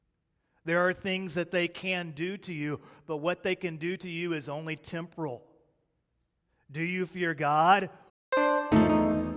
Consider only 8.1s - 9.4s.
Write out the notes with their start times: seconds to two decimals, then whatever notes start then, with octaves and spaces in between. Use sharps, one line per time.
8.32 D4 C5
8.72 G1 D#2 F3 A3 D#4
8.89 E2 D#4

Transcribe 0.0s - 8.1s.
There are things that they can do to you, but what they can do to you is only temporal. Do you fear God